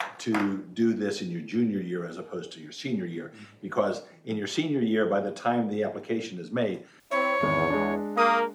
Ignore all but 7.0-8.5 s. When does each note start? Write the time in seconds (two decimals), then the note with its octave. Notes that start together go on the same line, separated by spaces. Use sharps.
7.11 C4 E4 C#5
7.41 G#1 E2 C#7
7.70 G#3 D4
8.17 A#3 D#6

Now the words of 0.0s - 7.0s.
to do this in your junior year as opposed to your senior year. Mm-hmm. Because in your senior year, by the time the application is made,